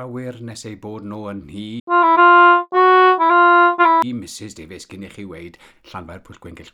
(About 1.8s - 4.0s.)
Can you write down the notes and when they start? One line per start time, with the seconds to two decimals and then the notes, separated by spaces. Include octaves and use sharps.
1.90 F4
2.03 E4
2.17 F4
2.73 F#4
3.20 E4
3.30 F4
3.79 F4
3.85 E4